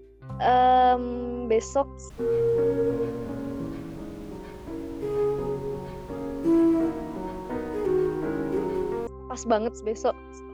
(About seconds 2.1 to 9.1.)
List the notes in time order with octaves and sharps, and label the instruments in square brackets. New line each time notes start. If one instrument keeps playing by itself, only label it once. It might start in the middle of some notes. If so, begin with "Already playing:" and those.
[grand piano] B2 [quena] A#4
[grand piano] F#3 C#4
A#2
G#3 C#4
E3
G#3 D#4 G#4
F#3
C#4 E4 A#4
[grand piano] C#3 [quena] G#4
[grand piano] F#3 B3
F#3
A#3 C#4 G#4
[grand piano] E3 [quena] E4
[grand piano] A#3 D#4 F#4 A#4
F#3
B3 D#4 A#4
[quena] G#4
[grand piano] D#3 [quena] F#4
[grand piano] G#3 C#4 E4 A#4
[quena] F#4
[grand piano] F#3 [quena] G#4
[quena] F#4
[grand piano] A#3